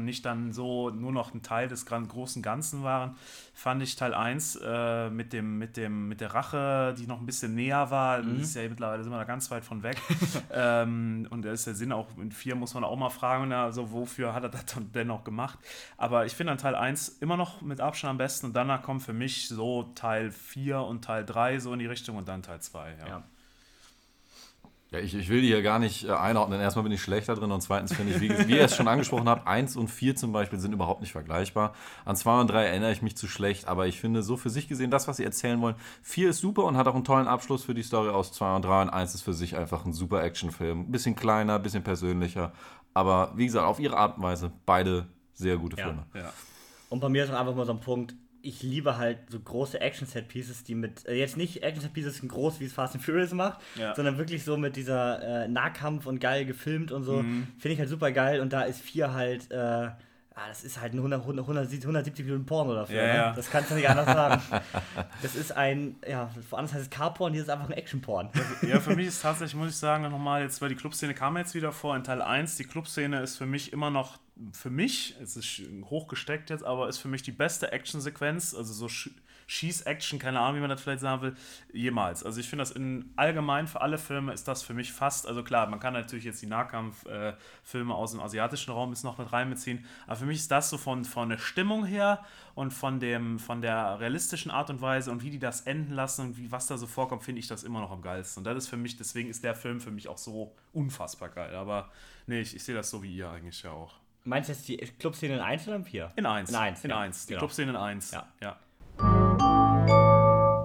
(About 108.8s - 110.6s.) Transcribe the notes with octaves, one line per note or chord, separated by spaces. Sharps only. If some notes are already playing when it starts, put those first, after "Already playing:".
G#1 F#3 G#3 D6
B1 A2 E3 C#4 G5 D6
C#5 A5 D6